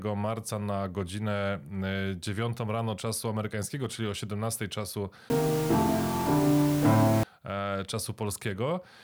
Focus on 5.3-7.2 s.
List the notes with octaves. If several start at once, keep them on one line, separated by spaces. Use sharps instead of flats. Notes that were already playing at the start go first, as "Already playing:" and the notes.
Already playing: C3 D#3 A#3
F2 C3 F3 A3
D3 G3 D4
A2 A3 C4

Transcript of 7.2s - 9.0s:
e, czasu polskiego.